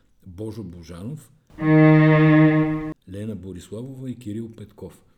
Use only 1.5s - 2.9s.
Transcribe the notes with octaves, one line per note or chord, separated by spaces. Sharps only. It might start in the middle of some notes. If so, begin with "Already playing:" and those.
D#3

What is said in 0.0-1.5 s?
Божо Божанов,